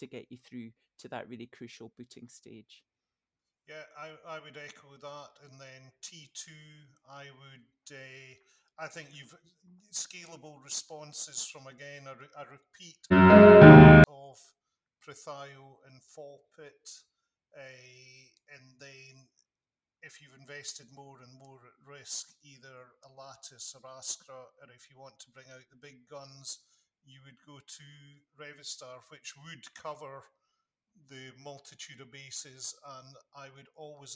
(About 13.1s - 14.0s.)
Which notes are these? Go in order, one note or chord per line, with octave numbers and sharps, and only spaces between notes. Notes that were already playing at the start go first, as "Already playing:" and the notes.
Already playing: F#2
G#3
D#2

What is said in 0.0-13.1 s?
to get you through to that really crucial booting stage. Yeah, I, I would echo that. And then T2, I would, uh, I think you've scalable responses from again a, a repeat